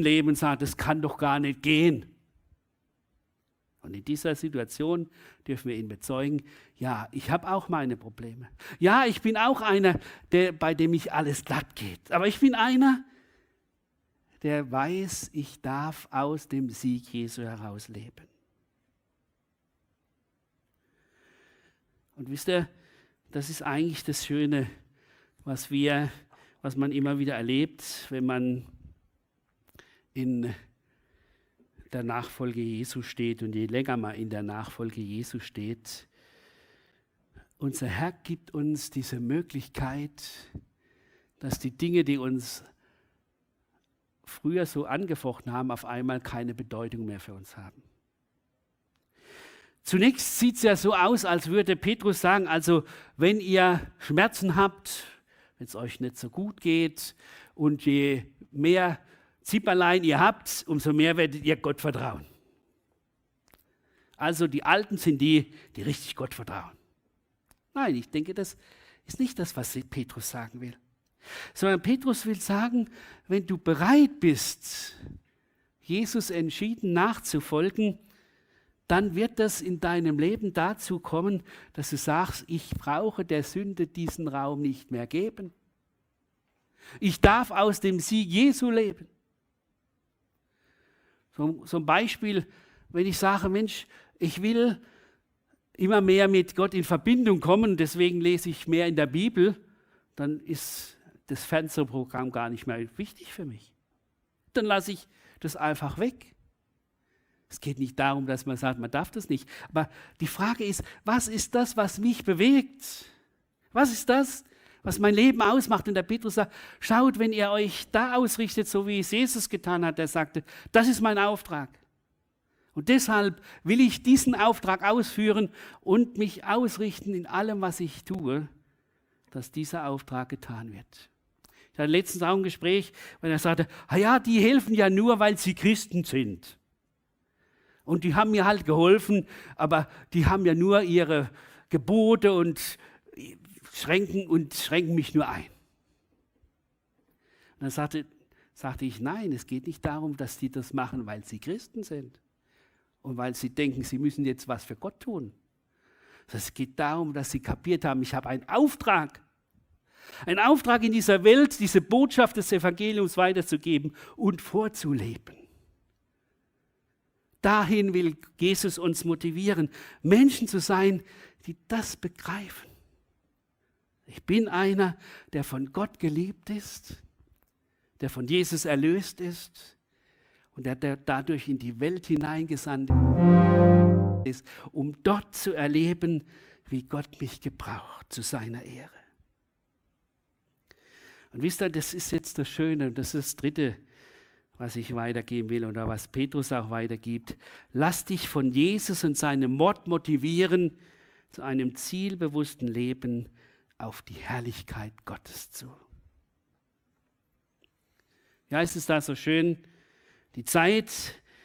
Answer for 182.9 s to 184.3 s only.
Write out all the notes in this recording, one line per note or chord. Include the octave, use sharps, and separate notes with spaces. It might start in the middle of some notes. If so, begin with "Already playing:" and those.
Already playing: E2 C3
G2 F3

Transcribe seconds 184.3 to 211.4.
ist, um dort zu erleben, wie Gott mich gebraucht zu seiner Ehre. Und wisst ihr, das ist jetzt das Schöne und das ist das Dritte, was ich weitergeben will oder was Petrus auch weitergibt. Lass dich von Jesus und seinem Mord motivieren zu einem zielbewussten Leben auf die Herrlichkeit Gottes zu. Ja, ist es da so schön? Die Zeit,